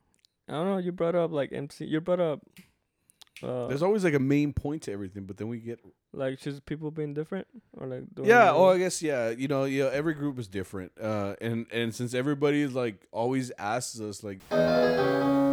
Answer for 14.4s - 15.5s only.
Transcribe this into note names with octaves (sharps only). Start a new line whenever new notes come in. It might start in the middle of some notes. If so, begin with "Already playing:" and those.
E2 D#4
F4
E3
G#4
C#3 G4
C#3